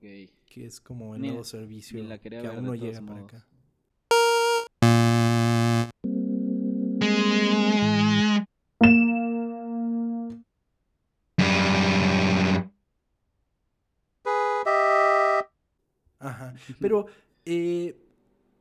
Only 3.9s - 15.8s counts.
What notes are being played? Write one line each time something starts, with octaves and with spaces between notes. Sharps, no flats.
A#4
A#2
G3 A#3 C4
G#3
A2 E3
A#3 E7
F#2 G3
G#4 B4
G4 D#5 E5